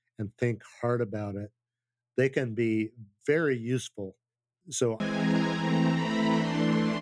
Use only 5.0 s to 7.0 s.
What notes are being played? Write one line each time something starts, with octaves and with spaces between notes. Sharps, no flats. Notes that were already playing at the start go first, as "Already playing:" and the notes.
Already playing: E3 G#3 C4 G#5
A#5
E3 A3 C4
B5
E3 A3 D4 C6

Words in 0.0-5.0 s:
and think hard about it, they can be very useful. So